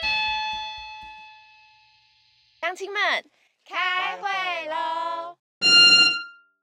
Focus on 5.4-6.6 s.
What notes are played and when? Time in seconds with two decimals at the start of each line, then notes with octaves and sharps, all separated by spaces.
5.63 F6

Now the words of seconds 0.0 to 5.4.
乡亲们，开会喽！